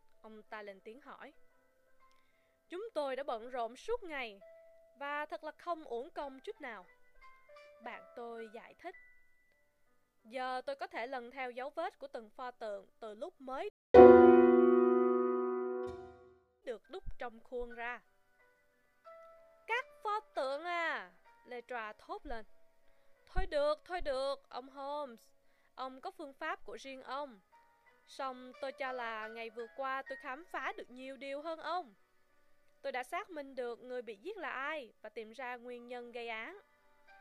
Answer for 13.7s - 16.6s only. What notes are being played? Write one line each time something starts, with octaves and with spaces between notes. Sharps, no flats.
B3 F4 F#4 B4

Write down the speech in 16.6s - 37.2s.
được đúc trong khuôn ra. Các pho tượng à! Letra thốt lên. Thôi được, thôi được, ông Holmes. Ông có phương pháp của riêng ông. Xong tôi cho là ngày vừa qua tôi khám phá được nhiều điều hơn ông. Tôi đã xác minh được người bị giết là ai và tìm ra nguyên nhân gây án.